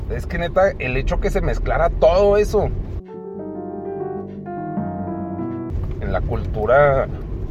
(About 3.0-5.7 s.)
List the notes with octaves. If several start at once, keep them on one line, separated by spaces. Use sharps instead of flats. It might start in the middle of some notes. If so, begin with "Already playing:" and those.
Already playing: F#3
A4
F#3
G4
G1
D#4
F#3 F4
G4
G1
G4
D3
F#4
G1
G1
F4
D#3
F#2 D#4
G1
E4
G1
B2 E4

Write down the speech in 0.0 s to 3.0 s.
Es que neta, el hecho que se mezclara todo eso